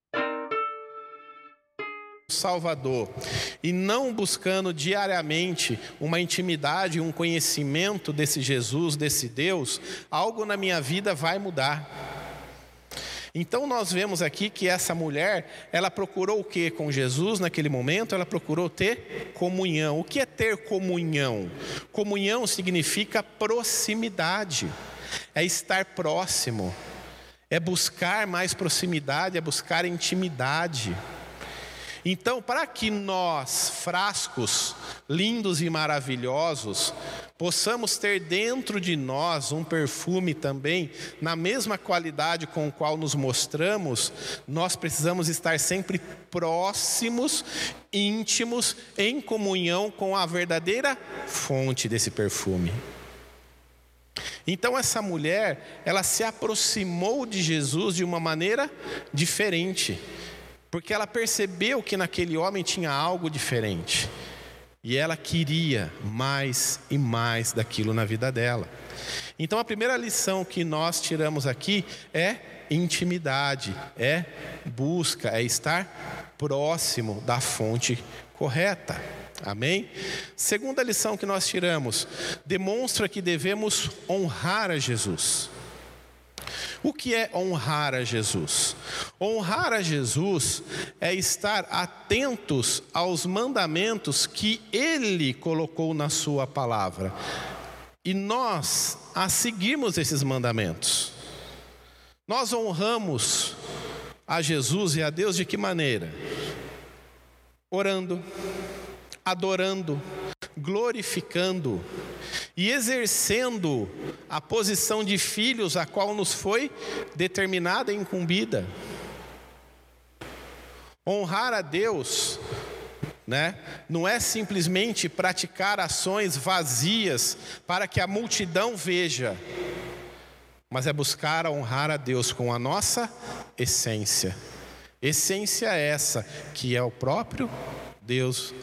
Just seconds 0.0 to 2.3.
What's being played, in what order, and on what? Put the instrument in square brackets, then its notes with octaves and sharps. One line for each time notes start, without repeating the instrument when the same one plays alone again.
[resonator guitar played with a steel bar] C4 D#4 E4 A4 A#4 D5
A4
G#4